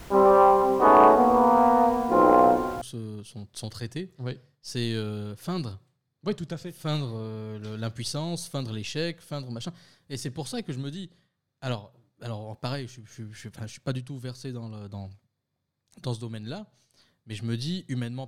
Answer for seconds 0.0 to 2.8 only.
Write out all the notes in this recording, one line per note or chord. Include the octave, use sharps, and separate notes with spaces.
G3 C4
G#3 A3 B3 C#4 D#4 F#4
A#3 B3
B1 C4 F4